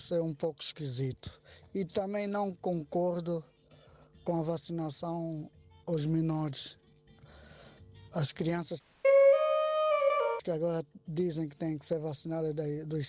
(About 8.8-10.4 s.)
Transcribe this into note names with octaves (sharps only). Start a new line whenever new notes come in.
C#5
D#5
D5
C#5
D5
A#4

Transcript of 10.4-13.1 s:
que agora dizem que têm que ser vacinadas dos